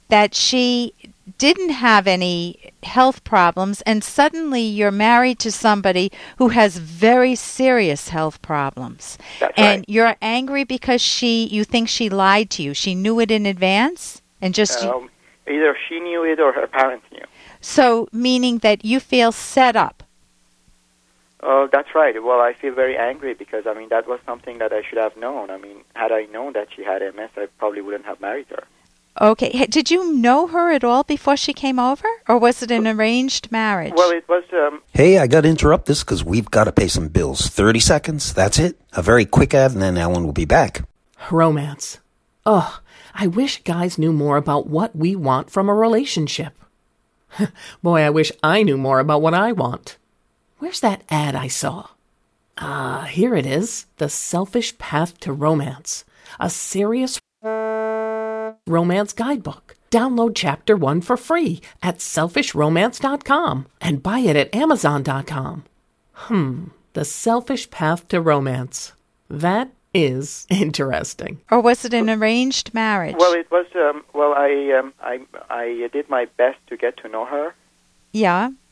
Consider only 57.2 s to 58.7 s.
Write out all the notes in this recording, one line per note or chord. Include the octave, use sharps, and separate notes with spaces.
A3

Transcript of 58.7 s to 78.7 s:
romance guidebook. Download chapter one for free at selfishromance.com and buy it at amazon.com. Hmm, The Selfish Path to Romance. That is interesting. or was it an arranged marriage? well, it was um, well, I um, I I did my best to get to know her. yeah.